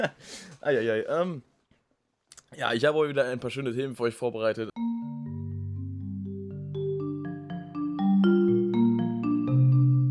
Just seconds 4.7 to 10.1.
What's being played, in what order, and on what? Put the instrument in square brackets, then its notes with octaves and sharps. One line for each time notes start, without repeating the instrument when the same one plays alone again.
[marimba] A#3
D3
G2
G2
C4
G3
G4
D3
G4
D4
F3
F3
D4
G3
F4
A#2
A#3
F3
D4
C3
D4